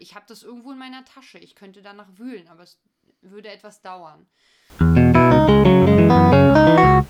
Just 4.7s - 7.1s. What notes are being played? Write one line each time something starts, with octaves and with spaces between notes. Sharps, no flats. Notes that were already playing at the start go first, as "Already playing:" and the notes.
E2
B2
B2 E4
C#2 D#4
C#2 G#3
C#3 F#3
F#2
G#3
E3
B3
F#2
C#3 C#4
C#2
D#4
E3
F#4
C#2